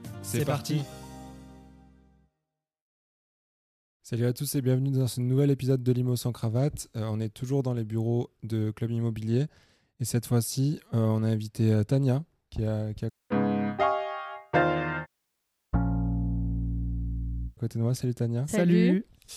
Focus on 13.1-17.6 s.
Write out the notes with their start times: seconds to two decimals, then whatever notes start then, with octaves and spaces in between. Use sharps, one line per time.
13.30 G#2 C#3 B3
13.79 G4 D#5 F5 G#5 C#6
14.53 E2 D#3 F4 C5 F5 A6
15.73 A#1 A#2 F3 C#4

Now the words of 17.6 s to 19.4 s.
côté de moi. Salut Tania. Salut.